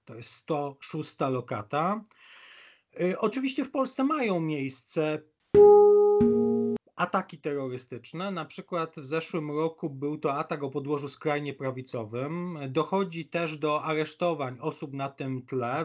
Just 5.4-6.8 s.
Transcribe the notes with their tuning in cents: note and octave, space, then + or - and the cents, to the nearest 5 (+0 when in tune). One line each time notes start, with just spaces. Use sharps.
G#4 -10
A#3 +10